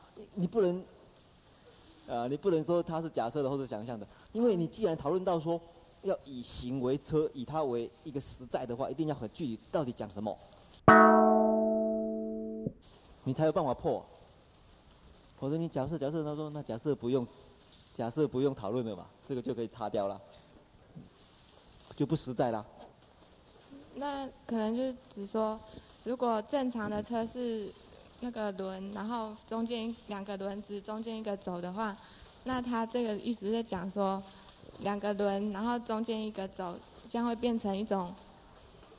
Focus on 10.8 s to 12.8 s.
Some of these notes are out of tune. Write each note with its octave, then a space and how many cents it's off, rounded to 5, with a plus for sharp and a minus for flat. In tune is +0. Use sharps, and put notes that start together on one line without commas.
A3 +0 D#4 +45 F#4 +0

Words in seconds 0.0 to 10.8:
你你不能，呃，你不能说它是假设的或者想象的，因为你既然讨论到说要以形为车，以它为一个实在的话，一定要很具体，到底讲什么？